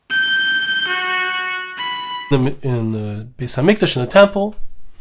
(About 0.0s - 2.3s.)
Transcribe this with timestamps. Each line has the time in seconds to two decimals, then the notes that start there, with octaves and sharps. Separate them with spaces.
0.10 G6
0.88 F#4
1.78 B5